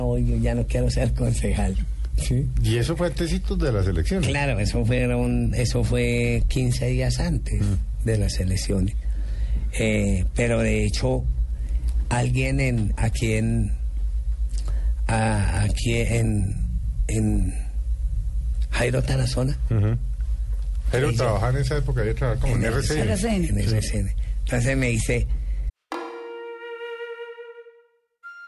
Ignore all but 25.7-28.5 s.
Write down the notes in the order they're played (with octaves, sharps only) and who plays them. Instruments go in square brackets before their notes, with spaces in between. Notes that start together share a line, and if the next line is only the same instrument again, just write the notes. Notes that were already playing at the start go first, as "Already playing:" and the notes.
[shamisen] E4 F4 [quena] A#4
[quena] F6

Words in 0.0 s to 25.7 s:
voy, yo ya no quiero ser concejal. Sí. Y eso fue antecitos de las elecciones. Claro, eso fueron, eso fue 15 días antes de las elecciones. Eh, pero de hecho, alguien en aquí en a- aquí en en Jairo Tarazona. Pero Ahí ya. trabajar en esa época, había trabajado como en RCN. En RCN. Entonces me dice,